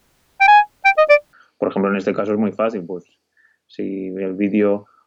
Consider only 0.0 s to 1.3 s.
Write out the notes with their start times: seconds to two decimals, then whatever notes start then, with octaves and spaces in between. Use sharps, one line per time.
0.41 G5
0.48 G#5
0.85 G5
0.98 D#5
1.10 D5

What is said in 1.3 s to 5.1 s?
Por ejemplo, en este caso es muy fácil, pues si el vídeo